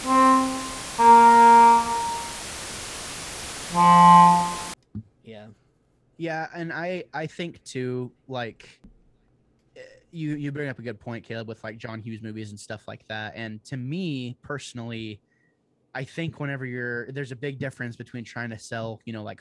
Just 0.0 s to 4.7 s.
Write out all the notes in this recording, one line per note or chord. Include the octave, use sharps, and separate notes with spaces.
C4
A#3
F3